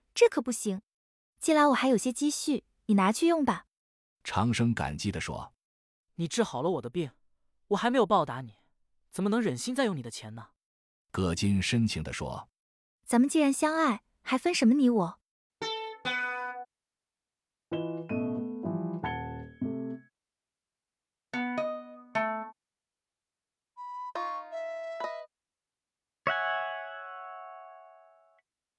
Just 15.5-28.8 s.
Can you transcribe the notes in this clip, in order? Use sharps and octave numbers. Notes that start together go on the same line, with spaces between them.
A4
B3
E3 F4 B4 D#5 E7 G7
A1 B2 A3 D#7
A3 B3
E3 F3 G3 E4
D#1 F#5 A5 G#6 C#7 G7
C3 A3
B3
D#5
A3
B5
D#4 F4 C#6
E5
B4 D#5
C#5 E5 F#5 G#5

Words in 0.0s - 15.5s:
这可不行。近来我还有些积蓄，你拿去用吧。”长生感激地说：“你治好了我的病，我还没有报答你，怎么能忍心再用你的钱呢？”葛金深情地说：“咱们既然相爱，还分什么你我？”